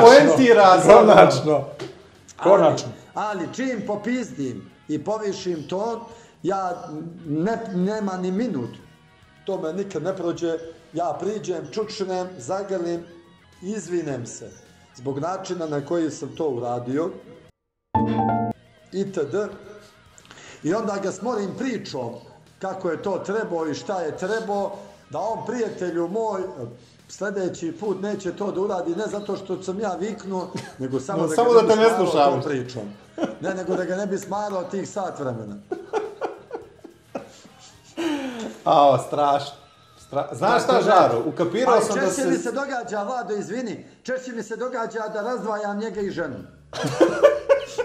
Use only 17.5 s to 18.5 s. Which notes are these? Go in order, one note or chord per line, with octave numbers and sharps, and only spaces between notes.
A#2 A3 D4 A5
G5
F5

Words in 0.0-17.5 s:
poentira sad. ono. Konačno. Konačno. Ali, ali čim popizdim i povišim ton, ja ne, nema ni minut. To me nikad ne prođe. Ja priđem, čučnem, zagrlim, izvinem se. Zbog načina na koji sam to uradio,